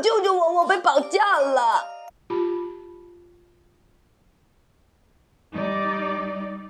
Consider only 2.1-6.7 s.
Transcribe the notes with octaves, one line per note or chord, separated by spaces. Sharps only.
F4 G4 A5 B5
G3 D#4 D5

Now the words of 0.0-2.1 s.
救救我！我被绑架了！